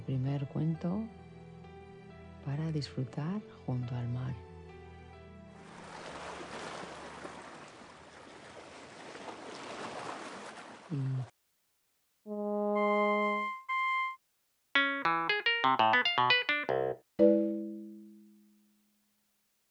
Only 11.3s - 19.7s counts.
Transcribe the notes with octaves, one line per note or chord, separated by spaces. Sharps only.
G#3
C6
C6
C#4
E3
G#4
A#4
C3
A2
B3
F5
B2
B4
D4
C2
G#3 E4 B4 D5